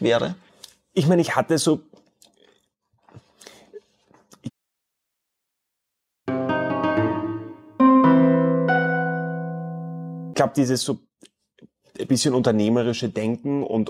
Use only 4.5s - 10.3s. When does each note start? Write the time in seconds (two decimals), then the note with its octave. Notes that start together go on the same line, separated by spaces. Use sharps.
6.28 C3
6.49 D#4
6.70 C#4
6.83 D#4
6.97 A2
7.80 C4
8.04 E3
8.68 F#5